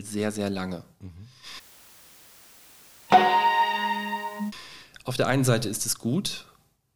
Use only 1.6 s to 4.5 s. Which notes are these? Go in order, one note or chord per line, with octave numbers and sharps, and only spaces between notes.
F#3 G#3 F#5 A#5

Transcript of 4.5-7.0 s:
Auf der einen Seite ist es gut,